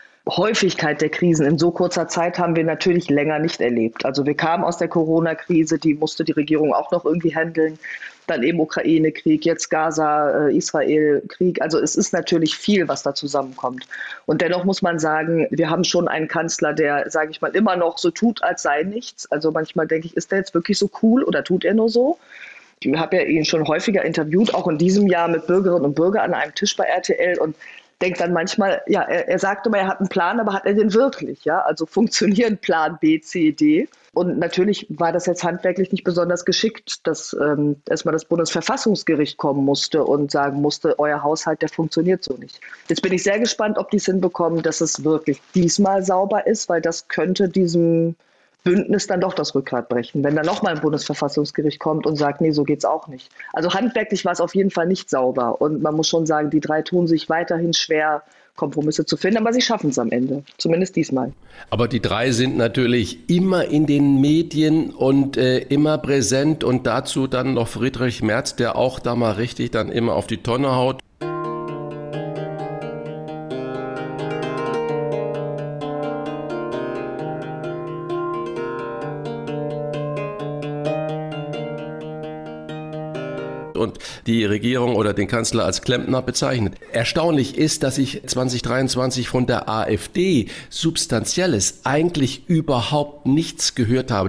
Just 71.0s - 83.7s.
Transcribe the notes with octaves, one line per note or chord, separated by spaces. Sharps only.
D#3 F4
A#3
D3
D3
D#3 G#4
D#3 G4
D3 G#4
A#3
D#3
D#3
C3
G#3
D#3 A#4
D#3 G#4
A#4
C3 C5
A#4
A#3
A#4
D3
G#3
D3
D3
D3 C4
A#3 D4
D3 D#4
A#3 F4
C3 D#4
G#3
D#3
D#3
D#3 F4
D#3
D#3 F4
A#3
C5
C3 A#4
G3
D3
A#3
D3
D3
D3 C5
G#3
D3
D3
D#3 D#5
D#3
D3 F5
A#3 F5
D#3
D#3
D#3
A#3
D#3 D#5
D#3
C3 D5
G3 A#4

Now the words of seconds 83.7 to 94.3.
und die Regierung oder den Kanzler als Klempner bezeichnet. Erstaunlich ist, dass ich 2023 von der AfD substanzielles eigentlich überhaupt nichts gehört habe.